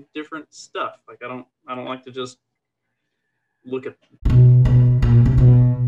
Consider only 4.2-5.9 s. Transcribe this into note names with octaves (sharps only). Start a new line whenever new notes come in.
C3
B2
B2
A#2
C3
B2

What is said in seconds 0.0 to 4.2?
different stuff. Like I don't I don't like to just look at